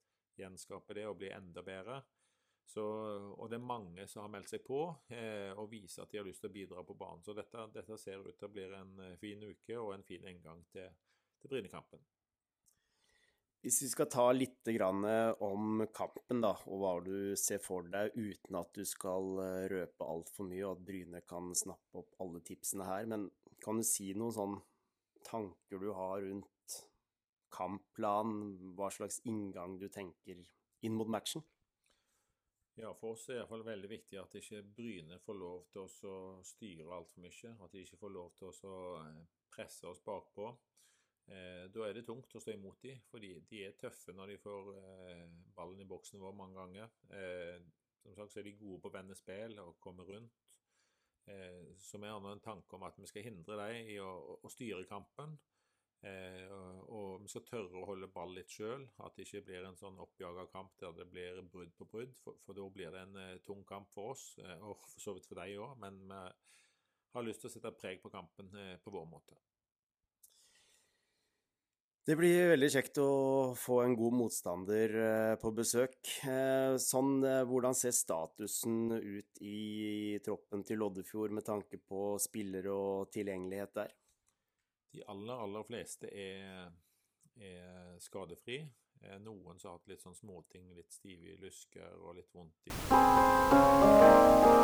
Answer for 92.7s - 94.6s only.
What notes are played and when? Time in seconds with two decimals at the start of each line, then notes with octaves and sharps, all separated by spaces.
92.90 C4 G#4 B4
93.17 C5
93.51 C#3 C#4 C5 C#5
93.81 G#3 G#4 D5
94.00 A#3 C4 D#4
94.42 A#3 G#4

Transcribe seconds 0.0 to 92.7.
gjenskape det og bli enda bedre. Så, og det er mange som har meldt seg på eh, og viser at de har lyst til å bidra på banen. Så dette, dette ser ut til å bli en eh, fin uke og en fin inngang til, til Brynekampen. Hvis vi skal ta litt om kampen, da, og hva du ser for deg, uten at du skal eh, røpe altfor mye, og at Bryne kan snappe opp alle tipsene her, men kan du si noen sånn tanker du har rundt kampplan, hva slags inngang du tenker inn mot matchen? Ja, for oss er det iallfall veldig viktig at ikke Bryne får lov til å styre altfor mye. At de ikke får lov til å eh, presse oss bakpå. Eh, da er det tungt å stå imot dem, fordi de er tøffe når de får eh, ballen i boksen vår mange ganger. Eh, som sagt så er de gode på å vende spill og komme rundt. Så vi har nå en tanke om at vi skal hindre dem i å, å styre kampen. Eh, og vi skal tørre å holde ball litt sjøl, at det ikke blir en sånn oppjaga kamp der det blir brudd på brudd. For, for da blir det en tung kamp for oss, og for så vidt for deg òg. Men vi har lyst til å sette preg på kampen på vår måte. Det blir veldig kjekt å få en god motstander eh, på besøk. Eh, sånn, hvordan ser statusen ut i troppen til Loddefjord med tanke på spillere og tilgjengelighet der? De aller, aller fleste er, er skadefri. Eh, noen som har hatt litt sånn småting, litt stive i lysker og litt vondt